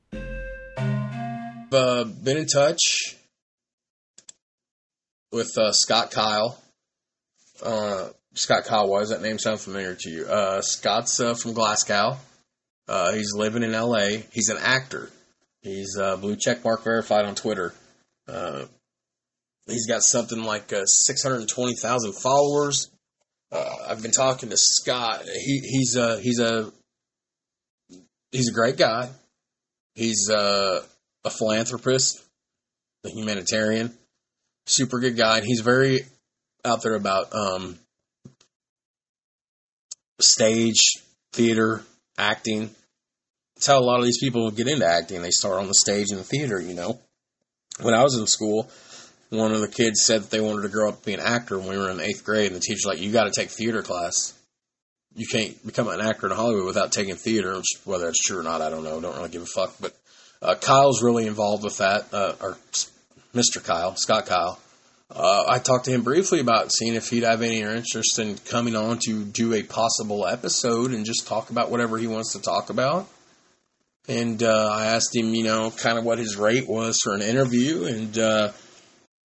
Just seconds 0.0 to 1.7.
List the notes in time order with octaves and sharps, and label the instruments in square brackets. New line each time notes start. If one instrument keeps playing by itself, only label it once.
[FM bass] F1 [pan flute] C5
[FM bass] C3 [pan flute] G#3
[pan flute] A#3